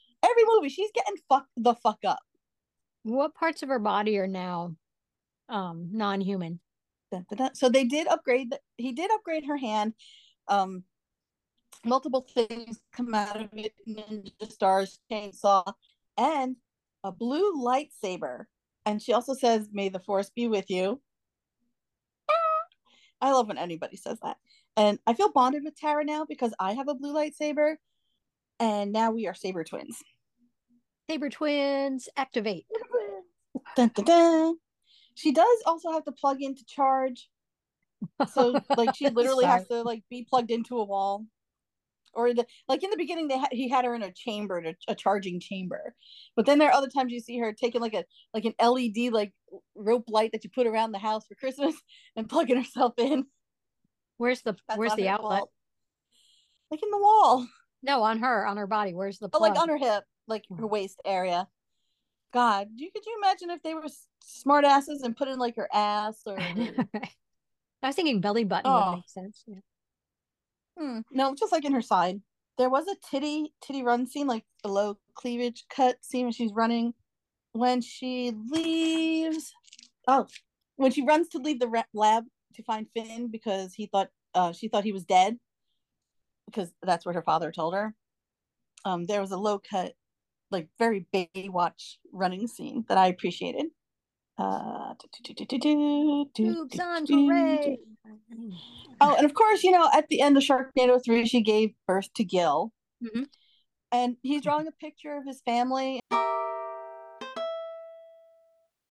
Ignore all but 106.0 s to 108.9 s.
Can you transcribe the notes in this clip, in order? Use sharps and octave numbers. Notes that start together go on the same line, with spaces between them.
G4 A#4 E5 D6
C5
E5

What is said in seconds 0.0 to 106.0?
Every movie, she's getting fucked the fuck up. What parts of her body are now um non-human? So they did upgrade. He did upgrade her hand. Um, multiple things come out of it: ninja stars, chainsaw, and a blue lightsaber. And she also says, "May the force be with you." I love when anybody says that. And I feel bonded with Tara now because I have a blue lightsaber, and now we are saber twins. Saber twins activate. Dun, dun, dun she does also have to plug in to charge. So like she literally has to like be plugged into a wall. Or the, like in the beginning, they ha- he had her in a chamber, a, a charging chamber, but then there are other times you see her taking like a like an LED like rope light that you put around the house for Christmas and plugging herself in. Where's the That's where's the outlet? Wall. Like in the wall. No, on her, on her body. Where's the plug? Oh, like on her hip, like her waist area. God, you could you imagine if they were smart asses and put in like her ass or? I was thinking belly button oh. would make sense. Yeah. Hmm. No, just like in her side. There was a titty titty run scene, like a low cleavage cut scene when she's running. When she leaves, oh, when she runs to leave the lab to find Fin because he thought uh, she thought he was dead because that's what her father told her. Um, there was a low cut like very Baywatch running scene that I appreciated. Uh, Oops on parade. Oh, and of course, you know, at the end of Sharknado 3, she gave birth to Gil. Mm-hmm. And he's drawing a picture of his family,